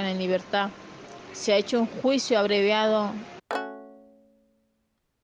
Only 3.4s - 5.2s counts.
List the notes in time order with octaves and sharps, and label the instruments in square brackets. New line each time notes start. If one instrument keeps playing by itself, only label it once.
[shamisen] A3 C#4 F#4